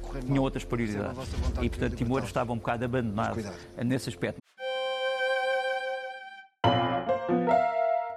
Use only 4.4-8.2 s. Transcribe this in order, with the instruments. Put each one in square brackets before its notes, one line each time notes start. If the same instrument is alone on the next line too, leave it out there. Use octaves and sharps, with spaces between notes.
[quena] C5 [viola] G5
[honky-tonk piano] B1 F2 F5 B5 F#7
A#3 C5
F3 B3
A#4 E5 F5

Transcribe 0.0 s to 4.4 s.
tinha outras prioridades. E, portanto, Timor estava um bocado abandonado nesse aspecto.